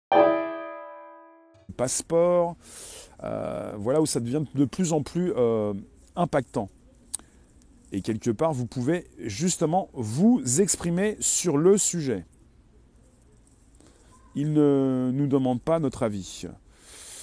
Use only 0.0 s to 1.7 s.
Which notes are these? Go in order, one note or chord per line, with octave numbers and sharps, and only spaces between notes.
E4 G#4 D5 G5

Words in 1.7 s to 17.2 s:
passeports. Euh, voilà où ça devient de plus en plus impactant. Et quelque part, vous pouvez justement vous exprimer sur le sujet il ne nous demande pas notre avis.